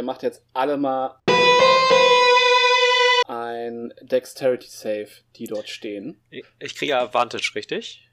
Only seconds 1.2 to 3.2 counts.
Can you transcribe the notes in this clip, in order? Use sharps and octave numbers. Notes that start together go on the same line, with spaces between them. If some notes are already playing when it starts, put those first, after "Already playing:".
B4
C5
B4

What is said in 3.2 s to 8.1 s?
ein Dexterity Save, die dort stehen. Ich, ich kriege Advantage, richtig?